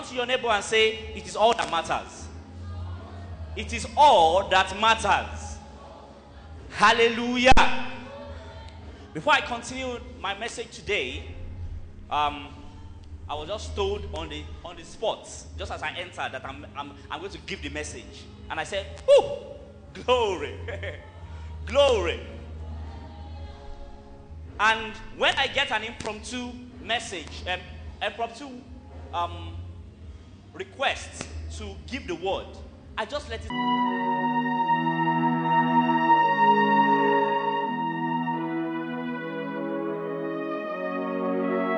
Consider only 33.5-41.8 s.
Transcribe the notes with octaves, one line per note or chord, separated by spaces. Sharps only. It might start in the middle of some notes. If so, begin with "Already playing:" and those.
Already playing: D#3 F#3 B3 B5
A#5
E3 B3
A#5
D#3 G#3 C#4
E3 B3 A#5
B4
E3 G#3 C#4
D#5
F#3 A#3 C#4
E5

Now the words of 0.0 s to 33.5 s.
to your neighbor and say, It is all that matters. It is all that matters. Hallelujah. Before I continue my message today, um, I was just told on the on the spot, just as I entered, that I'm, I'm, I'm going to give the message. And I said! Glory! Glory! And when I get an impromptu message, um, impromptu um, request to give the word, I just let it